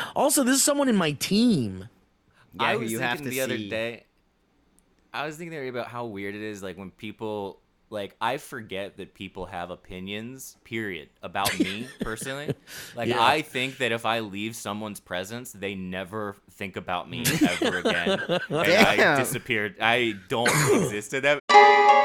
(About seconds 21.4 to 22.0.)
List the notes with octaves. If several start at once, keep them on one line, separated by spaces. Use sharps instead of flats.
G#4 D5 B5
C#5